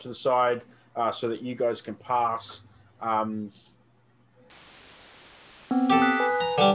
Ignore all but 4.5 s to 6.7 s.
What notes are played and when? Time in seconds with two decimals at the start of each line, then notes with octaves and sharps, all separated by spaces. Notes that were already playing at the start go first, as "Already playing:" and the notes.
5.71 B3 C4
5.90 G4 A4
6.01 D#6 F#6 B6
6.20 B4 G#5
6.41 A#5
6.58 D3 G3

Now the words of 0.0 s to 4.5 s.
to the side uh, so that you guys can pass. Um,